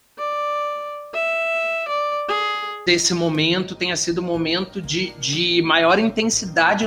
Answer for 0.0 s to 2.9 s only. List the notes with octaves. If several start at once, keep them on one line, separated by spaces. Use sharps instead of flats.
D5
E5
D5
G#4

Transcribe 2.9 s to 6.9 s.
esse momento tenha sido um momento de, de maior intensidade